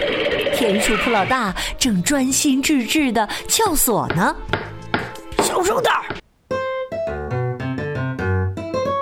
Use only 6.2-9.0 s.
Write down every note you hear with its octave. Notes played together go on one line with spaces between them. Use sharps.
C5
E5
D2
B2
C3
D3
C3
F#2
E4
C5
C#5